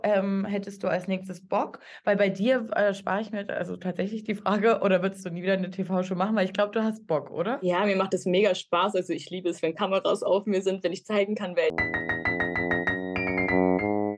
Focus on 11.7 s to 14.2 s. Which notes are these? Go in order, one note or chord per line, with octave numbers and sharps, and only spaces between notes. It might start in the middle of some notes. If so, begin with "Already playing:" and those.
Already playing: E2
B6
A#6
A#6
F2 B6
A#6
F2 B6
A#6
F#2 A#6
D7
C#7
C7
F#2 B6
G#2 C7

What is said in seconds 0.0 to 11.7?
ähm, hättest du als nächstes Bock? Weil bei dir äh, spare ich mir also tatsächlich die Frage, oder würdest du nie wieder eine TV-Show machen? Weil ich glaube, du hast Bock, oder? Ja, mir macht es mega Spaß. Also ich liebe es, wenn Kameras auf mir sind, wenn ich zeigen kann, wer